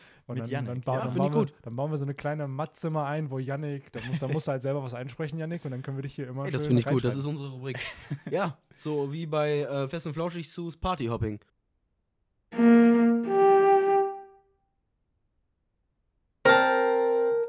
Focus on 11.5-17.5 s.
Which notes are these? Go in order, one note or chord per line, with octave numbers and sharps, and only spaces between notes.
A#3
G4
C4 A#4 C5 A5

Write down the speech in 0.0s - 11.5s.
Und Mit dann, dann, bauen, Ja, dann, bauen wir, dann bauen wir so eine kleine Mattzimmer ein, wo Yannick, da muss, da musst du halt selber was einsprechen, Yannick, und dann können wir dich hier immer Ey, das finde ich gut, das ist unsere Rubrik. ja, so wie bei äh, Fest und Flauschig Sus Partyhopping.